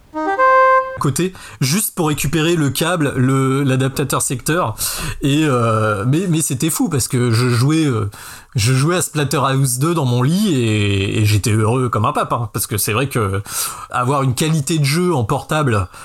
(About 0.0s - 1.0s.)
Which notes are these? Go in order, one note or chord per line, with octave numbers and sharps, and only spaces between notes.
D#4
G4
C5